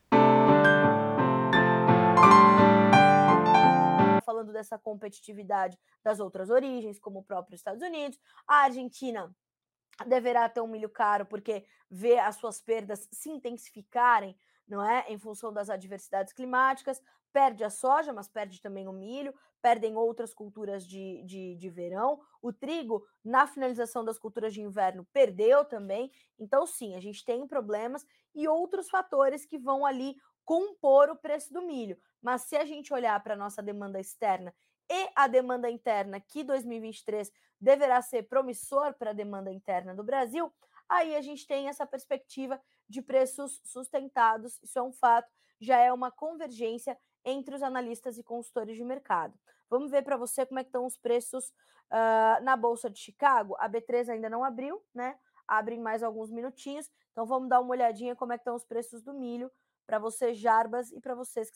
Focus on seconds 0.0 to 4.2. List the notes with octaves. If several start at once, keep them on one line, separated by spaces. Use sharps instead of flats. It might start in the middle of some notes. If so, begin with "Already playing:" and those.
C3 A3 D4
D3 G3 D4
G6
A2 A3 D4
C3 F3 A3 C4
C3 F3 A3 C4 A6
A2 F3 A3
C6
A2 G3 D4 D6
C6
A2 G3 D4
D3 G3 D4 G5
F3 A3 D4 C6
A5
G5
D3 F3 C4
A2 G3 D4